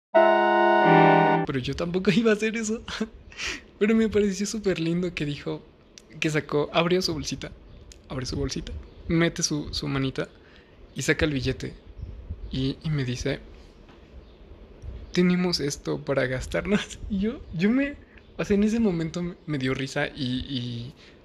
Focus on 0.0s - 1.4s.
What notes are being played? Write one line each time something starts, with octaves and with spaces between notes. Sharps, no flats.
G#3 F4 E5 F#5 A#5
E3 G3 D4